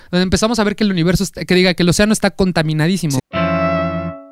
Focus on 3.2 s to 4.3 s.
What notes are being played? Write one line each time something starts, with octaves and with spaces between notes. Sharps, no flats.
F2 E3 F3 C#4 E5